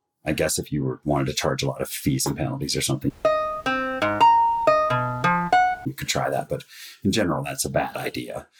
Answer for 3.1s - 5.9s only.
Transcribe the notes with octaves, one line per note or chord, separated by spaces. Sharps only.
D#5
C4
G#2
A#5
D#5
B2
F3
F#5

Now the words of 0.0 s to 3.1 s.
I guess if you wanted to charge a lot of fees and penalties or something,